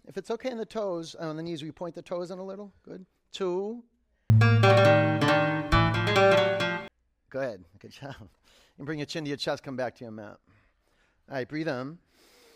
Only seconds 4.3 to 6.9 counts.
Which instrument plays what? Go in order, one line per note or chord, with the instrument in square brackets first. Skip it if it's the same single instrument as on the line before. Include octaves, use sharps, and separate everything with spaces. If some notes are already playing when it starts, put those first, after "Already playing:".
Already playing: [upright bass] A2
[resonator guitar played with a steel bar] A#3
G3
F#3
G3
D#3
D3
D#3
[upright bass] A2 [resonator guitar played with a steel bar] E3
[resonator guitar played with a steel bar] F3
G#3
G3
F3
F#3
F3